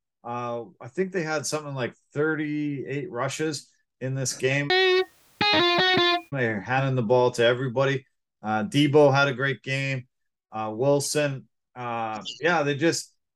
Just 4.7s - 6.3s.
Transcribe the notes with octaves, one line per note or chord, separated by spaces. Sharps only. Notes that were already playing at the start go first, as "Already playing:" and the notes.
Already playing: F#4
G#4
D#4
F4
F#4
F4